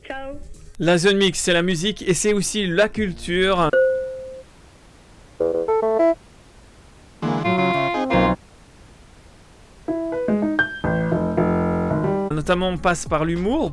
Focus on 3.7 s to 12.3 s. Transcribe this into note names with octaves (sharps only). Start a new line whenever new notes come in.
C5
E2
E2
A4
A3
E4
D3 E3 G#3 A#3
A2 F#3 F4
C#3 F4
C#3 E5
C4 D#4 G#4
B1 A#3 F4 C5
E4
B4
G#3
D#4
G6
A1
F1
F1
G#1
G3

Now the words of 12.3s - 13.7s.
notamment on passe par l'humour,